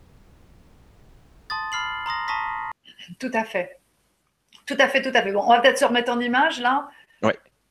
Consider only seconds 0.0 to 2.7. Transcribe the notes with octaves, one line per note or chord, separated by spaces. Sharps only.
A5 C6 D#6 A6
B5 F6 C7 F#7
A#5 C6 D#6 A#6
A5 A#5 C#6 D#6 A#6 B6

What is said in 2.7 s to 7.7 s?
Tout à fait. Tout à fait, tout à fait. Bon, on va peut-être se remettre en image là. Oui.